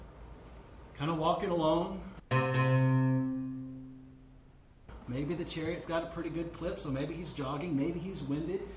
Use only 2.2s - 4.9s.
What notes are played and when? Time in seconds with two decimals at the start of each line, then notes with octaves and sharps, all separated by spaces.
2.31 C3
2.54 C3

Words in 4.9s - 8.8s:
Maybe the chariot's got a pretty good clip, so maybe he's jogging, maybe he's winded.